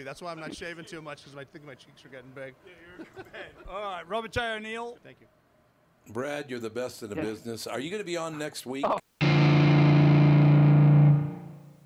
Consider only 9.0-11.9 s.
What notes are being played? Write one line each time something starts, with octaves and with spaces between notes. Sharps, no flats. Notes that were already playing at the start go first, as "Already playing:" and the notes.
D3 F3